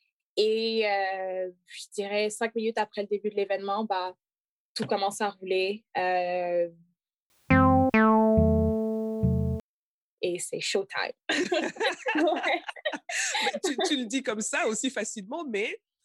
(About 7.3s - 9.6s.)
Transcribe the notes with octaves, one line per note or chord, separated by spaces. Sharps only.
F#2 E3 G#3 C4
A3
E2 D#3 F#3
E2 C3 F#3